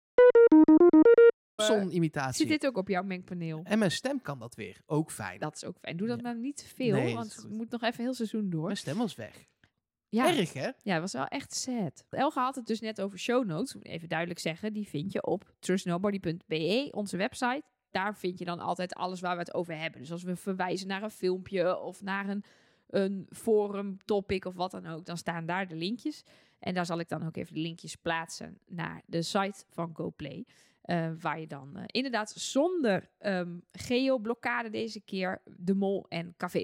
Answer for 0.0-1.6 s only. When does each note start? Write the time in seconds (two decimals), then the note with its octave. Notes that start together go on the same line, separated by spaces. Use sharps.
0.18 B4
0.35 A#4
0.52 D#4
0.68 D#4
0.80 F4
0.93 D#4
1.05 A#4
1.18 A#4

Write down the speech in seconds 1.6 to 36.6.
eh, Samsung-imitatie. zit dit ook op jouw mengpaneel? En mijn stem kan dat weer. Ook fijn. Dat is ook fijn. Doe dat nou niet te veel, Nee, want het moet nog even heel seizoen door. Mijn stem was weg. Ja, Erg, hè? ja, het was wel echt sad. Elga had het dus net over show notes. Even duidelijk zeggen, die vind je op trustnobody.be, onze website. Daar vind je dan altijd alles waar we het over hebben. Dus als we verwijzen naar een filmpje of naar een, een forum topic of wat dan ook, dan staan daar de linkjes. En daar zal ik dan ook even de linkjes plaatsen naar de site van GoPlay. eh, waar je dan eh, inderdaad zonder ehm geoblokkade deze keer de Mol en Café